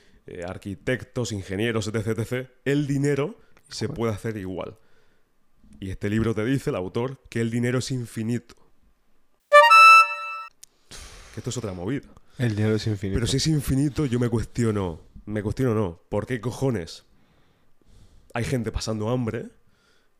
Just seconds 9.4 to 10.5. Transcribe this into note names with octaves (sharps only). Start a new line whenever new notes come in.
D5
A#5
E6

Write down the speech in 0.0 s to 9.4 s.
eh, arquitectos, ingenieros, etc., etc., el dinero se puede hacer igual. Y este libro te dice, el autor, que el dinero es infinito.